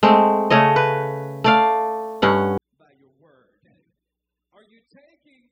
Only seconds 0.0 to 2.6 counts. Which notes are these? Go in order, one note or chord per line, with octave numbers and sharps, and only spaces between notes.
G#3 A3 C4
C#3 A3 C#5 D#5
B4
A3 D5 F5
G2 C#4 F#5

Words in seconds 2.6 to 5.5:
by your Word? Are you taking